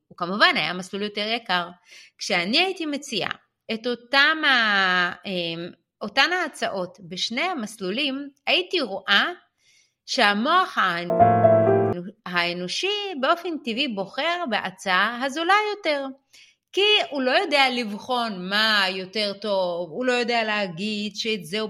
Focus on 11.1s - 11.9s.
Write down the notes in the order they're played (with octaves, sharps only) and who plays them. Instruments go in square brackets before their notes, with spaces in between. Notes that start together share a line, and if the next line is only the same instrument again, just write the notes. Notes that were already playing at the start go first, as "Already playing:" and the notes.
Already playing: [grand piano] F3 A#3 E4 [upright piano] E5
[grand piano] A2 [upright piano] F5
[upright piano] E5
[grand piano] E4
[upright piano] G4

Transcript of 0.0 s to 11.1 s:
הוא כמובן היה מסלול יותר יקר. כשאני הייתי מציעה את אותם ה... אמ, אותן ההצעות בשני המסלולים, הייתי רואה שהמוח